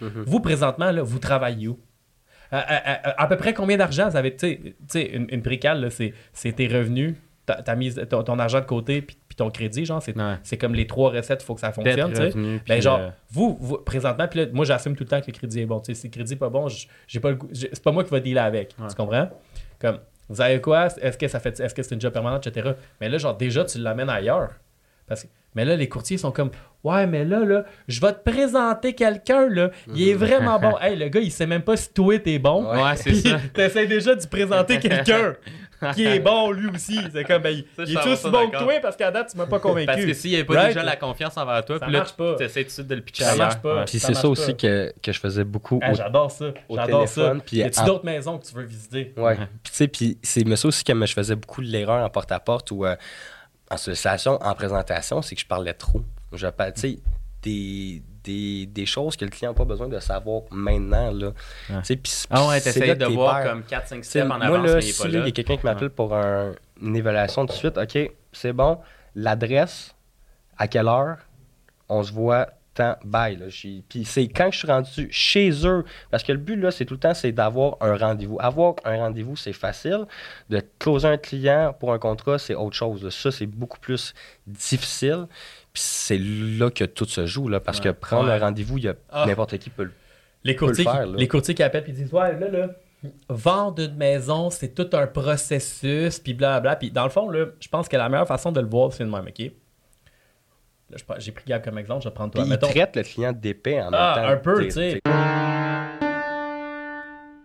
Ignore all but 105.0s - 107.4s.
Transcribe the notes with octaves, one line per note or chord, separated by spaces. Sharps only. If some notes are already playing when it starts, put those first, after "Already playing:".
D3 D#3
D4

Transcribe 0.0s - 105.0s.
Mm-hmm. Vous, présentement, là, vous travaillez où? À, peu près combien d'argent vous avez, tu sais, une, une précale, c'est tes revenus, ta mis ton, argent de côté, puis ton crédit, genre, c'est comme les trois recettes, il faut que ça fonctionne, tu sais. Ben, genre, euh, vous, vous, présentement, puis là, moi, j'assume tout le temps que le crédit est bon, tu sais, si le crédit n'est pas bon, j'ai pas c'est pas moi qui va dealer avec, tu comprends? Comme, vous savez quoi? Est-ce que ça fait est-ce que c'est une job permanente, etc. Mais là, genre déjà, tu l'amènes ailleurs. Parce que, mais là, les courtiers sont comme Ouais, mais là, là, je vais te présenter quelqu'un, là. Il est vraiment bon. Hey, le gars, il sait même pas si toi t'es bon. Ouais, c'est ça. T'essaies déjà de présenter quelqu'un qui est bon lui aussi. C'est comme, ben, il, est aussi bon que toi parce qu'à date, tu m'as pas convaincu. Parce que s'il n'y a pas déjà la confiance envers toi, puis là, tu essaies tout de suite de le pitcher. Ça marche pas. Puis c'est ça aussi que, que je faisais beaucoup. J'adore ça. J'adore ça. Y a-tu d'autres maisons que tu veux visiter? Ouais. Puis tu sais, puis c'est ça aussi que je faisais beaucoup de l'erreur en porte-à-porte ou euh, en sollicitation, en présentation, c'est que je parlais trop. Je tu sais, des des, des, choses que le client n'a pas besoin de savoir maintenant. Là. Ah, ah ouais, t'essayes de voir comme 4-5 steps en avance, moi, là, si il y a quelqu'un qui m'appelle pour une évaluation de suite, OK, c'est bon, l'adresse, à quelle heure, on se voit tant, bye. Là. Puis c'est quand je suis rendu chez eux, parce que le but, là, c'est tout le temps, c'est d'avoir un rendez-vous. Avoir un rendez-vous, c'est facile. De closer un client pour un contrat, c'est autre chose. Ça, c'est beaucoup plus difficile. Puis c'est là que tout se joue, là, parce que prendre un rendez-vous, il y a ah. n'importe qui peut, les courtiers, faire. Les courtiers qui appellent et disent Ouais, là, là, vendre une maison, c'est tout un processus, puis blablabla. Puis dans le fond, là, je pense que la meilleure façon de le voir, c'est de même, OK? j'ai pris Gab comme exemple, je vais prendre toi. il traite le client d'épée en même ah, temps. un peu, tu sais.